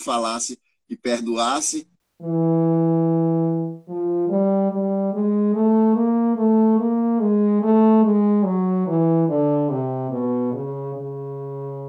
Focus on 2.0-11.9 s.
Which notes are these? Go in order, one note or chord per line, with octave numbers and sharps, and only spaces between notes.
E3
F3
G3
G3
G#3
A3
A#3
A3
A#3
G#3
A3
G#3
F#3
E3
D3
C3
B2
C#3
C#3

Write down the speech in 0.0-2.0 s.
falasse e perdoasse